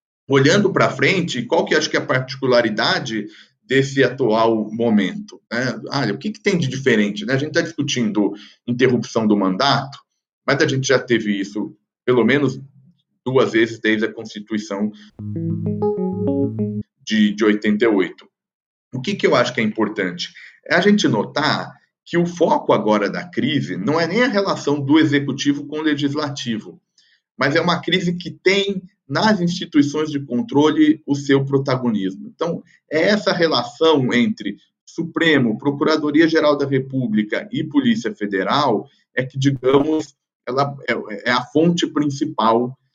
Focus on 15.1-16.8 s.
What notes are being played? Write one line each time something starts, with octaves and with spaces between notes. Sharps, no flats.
G#2
E3
G#2
G#3
G#4
F#3
G#2
C#4
A2
G#3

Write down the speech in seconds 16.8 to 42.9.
de, de 88. O que, que eu acho que é importante? É a gente notar que o foco agora da crise não é nem a relação do executivo com o legislativo, mas é uma crise que tem nas instituições de controle o seu protagonismo. Então, é essa relação entre Supremo, Procuradoria-Geral da República e Polícia Federal é que, digamos, ela é, é a fonte principal